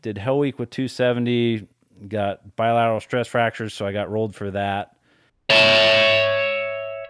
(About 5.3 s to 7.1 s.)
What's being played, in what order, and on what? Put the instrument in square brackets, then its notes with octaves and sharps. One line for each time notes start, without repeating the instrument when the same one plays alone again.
[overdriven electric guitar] C#5 E5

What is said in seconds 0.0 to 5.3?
Did Hell Week with 270. Got bilateral stress fractures, so I got rolled for that.